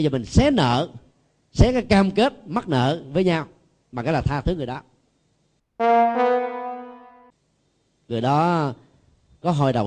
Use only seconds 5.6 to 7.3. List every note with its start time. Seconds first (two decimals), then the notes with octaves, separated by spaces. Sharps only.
5.80 A#3
6.15 B3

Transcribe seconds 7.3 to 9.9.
Người đó có hồi đầu